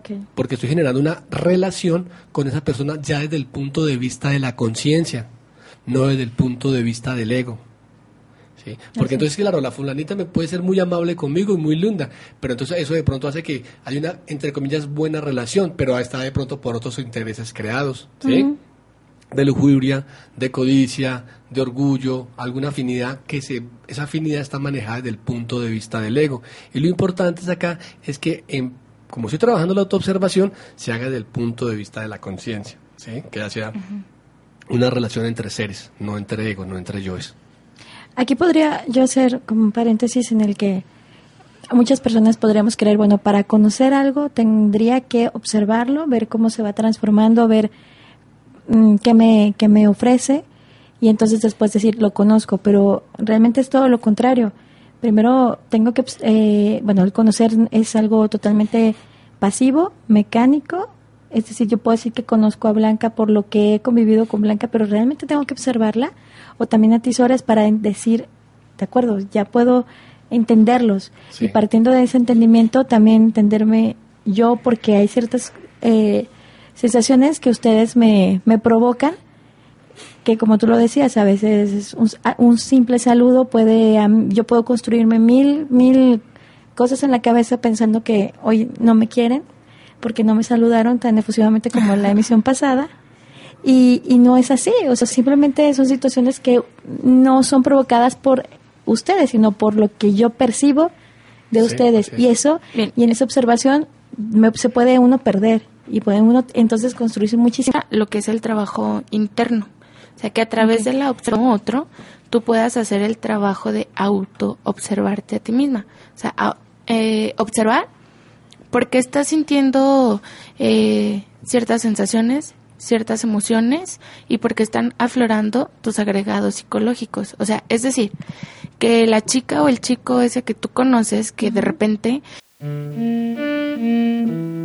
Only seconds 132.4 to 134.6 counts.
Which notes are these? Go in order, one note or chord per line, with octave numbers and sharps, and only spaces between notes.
D3
A#3
D4
A#3
E3